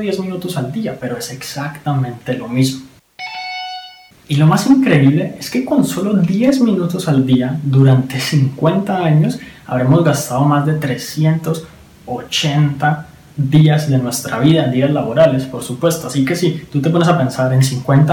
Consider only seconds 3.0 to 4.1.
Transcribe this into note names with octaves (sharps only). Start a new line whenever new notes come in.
F#5
A5
F#5